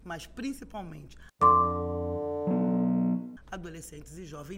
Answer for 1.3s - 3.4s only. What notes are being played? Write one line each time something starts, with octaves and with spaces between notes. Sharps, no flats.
F2 D3 C6 D6
F#3 B3